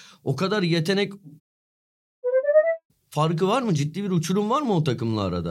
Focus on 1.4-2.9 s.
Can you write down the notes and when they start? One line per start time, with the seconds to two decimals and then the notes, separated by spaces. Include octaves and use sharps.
2.22 B4
2.32 C5
2.42 D5
2.52 D#5
2.62 E5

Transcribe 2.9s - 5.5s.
farkı var mı? Ciddi bir uçurum var mı o takımla arada?